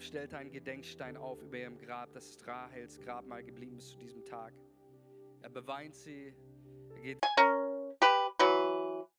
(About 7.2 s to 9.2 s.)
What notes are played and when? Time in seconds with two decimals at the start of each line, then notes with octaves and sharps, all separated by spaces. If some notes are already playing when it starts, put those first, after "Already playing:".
7.23 G#5
7.37 C#4 A#4
8.02 G4 B4
8.39 E3 F#3 B4